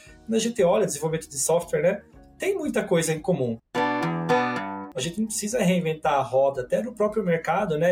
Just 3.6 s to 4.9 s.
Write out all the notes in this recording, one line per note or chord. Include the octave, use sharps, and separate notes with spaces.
B2 B3 D4
E2
B2 B3 D4
G2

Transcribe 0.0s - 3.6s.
Quando a gente olha desenvolvimento de software, né? Tem muita coisa em comum.